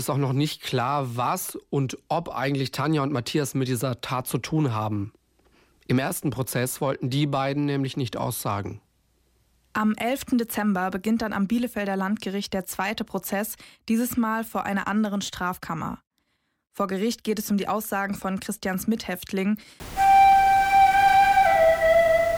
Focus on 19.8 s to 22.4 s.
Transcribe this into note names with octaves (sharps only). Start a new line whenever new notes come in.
G5
E5